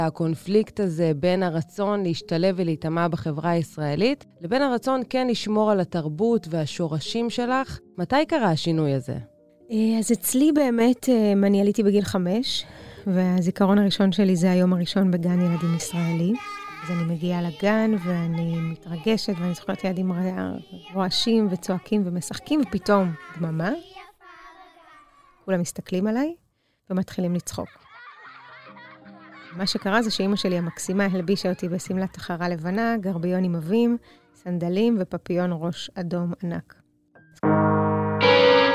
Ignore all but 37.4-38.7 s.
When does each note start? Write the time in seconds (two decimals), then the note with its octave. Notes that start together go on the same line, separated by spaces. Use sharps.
37.43 G#2 D#3
38.22 C#4 A#4 B4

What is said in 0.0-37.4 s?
הקונפליקט הזה בין הרצון להשתלב ולהיטמע בחברה הישראלית, לבין הרצון כן לשמור על התרבות והשורשים שלך. מתי קרה השינוי הזה? אה, אז אצלי באמת, אה, אני עליתי בגיל חמש, והזיכרון הראשון שלי זה היום הראשון בגן ילדים ישראלי. אז אני מגיעה לגן ואני מתרגשת ואני זוכרת ילדים רועשים וצועקים ומשחקים, ופתאום דממה. כולם מסתכלים עליי ומתחילים לצחוק. מה שקרה זה שאימא שלי המקסימה הלבישה אותי בשמלת תחרה לבנה, גרביון עם עבים, סנדלים ופפיון ראש אדום ענק. אז